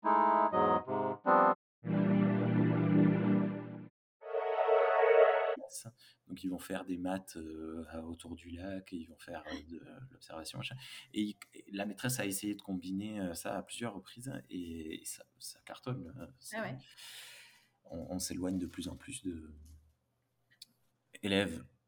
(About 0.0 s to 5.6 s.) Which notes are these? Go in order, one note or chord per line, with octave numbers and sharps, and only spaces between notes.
G#3 A3 D#4 E4
E2 G#2 F#3 D#5
G#2 C3
F3 G3 B3 C4 D4
A#2 E3 G3 D4
A4 A#4 C#5 D#5 E5 F#5